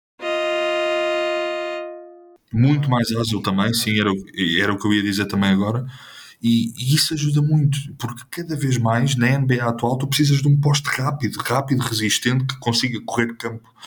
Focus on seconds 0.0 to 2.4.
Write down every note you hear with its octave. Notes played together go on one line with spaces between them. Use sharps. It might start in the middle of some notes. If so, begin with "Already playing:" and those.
F4 D#5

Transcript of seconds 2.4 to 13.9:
Muito mais ágil também, sim, era, era o que eu ia dizer também agora. E, e, isso ajuda muito, porque cada vez mais na NBA atual tu precisas de um poste rápido, rápido, resistente, que consiga correr campo,